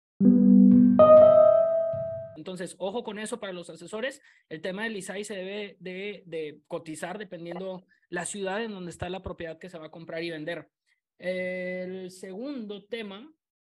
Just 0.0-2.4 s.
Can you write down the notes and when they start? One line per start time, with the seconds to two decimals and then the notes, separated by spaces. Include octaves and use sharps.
0.21 G3 B3
0.99 D#5
1.22 E5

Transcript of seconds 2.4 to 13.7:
Entonces, ojo con eso para los asesores. El tema del ISAI se debe de, de, cotizar dependiendo la ciudad en donde está la propiedad que se va a comprar y vender. El segundo tema,